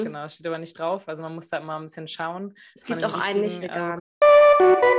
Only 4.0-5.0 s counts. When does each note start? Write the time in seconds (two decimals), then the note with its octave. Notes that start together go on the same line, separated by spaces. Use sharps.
4.22 D5
4.60 F#4
4.82 B4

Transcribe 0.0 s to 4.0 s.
Äh, genau, steht aber nicht drauf. Also man muss da immer ein bisschen schauen. Es gibt auch einen nicht äh, vegan.